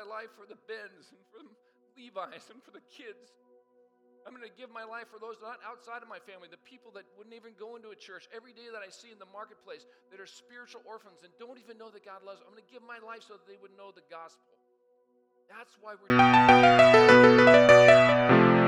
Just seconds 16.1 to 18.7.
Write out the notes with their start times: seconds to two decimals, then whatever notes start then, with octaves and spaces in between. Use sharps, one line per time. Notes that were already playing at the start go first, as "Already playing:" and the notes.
Already playing: B2 B3
16.19 G5
16.34 A5
16.49 B2 B3 G5
16.63 F5
16.79 E5
16.94 A4
17.09 B2 B3 B4
17.24 A4
17.38 B4
17.47 E5
17.54 D5
17.69 B2 B3 D5
17.88 E5
18.09 D5
18.29 C3 F3 A3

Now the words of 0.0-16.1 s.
life for the Bens and for the Levi's and for the kids. I'm going to give my life for those not outside of my family, the people that wouldn't even go into a church every day that I see in the marketplace that are spiritual orphans and don't even know that God loves them. I'm going to give my life so that they would know the gospel. That's why we're